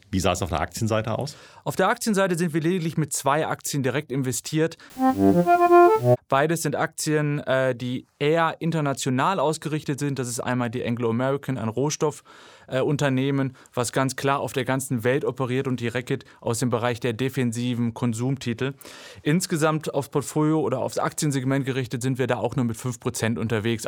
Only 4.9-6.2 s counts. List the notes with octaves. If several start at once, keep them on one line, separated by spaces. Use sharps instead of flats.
C4
G2
F3
F4
F4
F4
A4
B2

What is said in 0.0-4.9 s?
Wie sah es auf der Aktienseite aus? Auf der Aktienseite sind wir lediglich mit zwei Aktien direkt investiert.